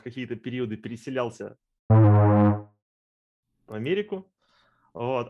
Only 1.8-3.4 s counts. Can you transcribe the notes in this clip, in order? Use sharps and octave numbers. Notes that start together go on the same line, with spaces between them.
A2
G#2